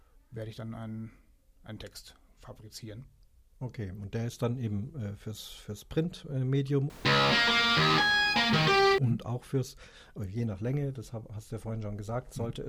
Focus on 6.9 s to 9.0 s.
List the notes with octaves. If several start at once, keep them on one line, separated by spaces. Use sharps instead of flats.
C#2
A#3
A#3
D#2
G#5
A#3
D#3
G4